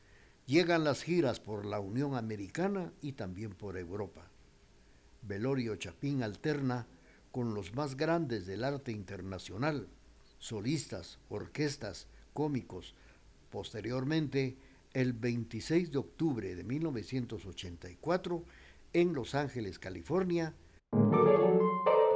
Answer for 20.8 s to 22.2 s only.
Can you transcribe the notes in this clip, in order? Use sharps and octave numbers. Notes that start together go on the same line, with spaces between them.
A2 D3 G#3 A#3
D#3 F#3 A4 A#4 D6
F4 G#4 A4 C#5 D5
F3 F#3 A4
C6
A4 B4 C5 D5 D#5 A#5